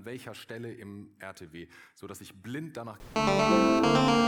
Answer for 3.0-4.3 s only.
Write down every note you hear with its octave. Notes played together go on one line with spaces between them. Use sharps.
D3 A3
G3
A3
G3 C4 E4
D3 A#3
C4
A#3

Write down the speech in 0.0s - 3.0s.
welcher Stelle im RTW, so dass ich blind danach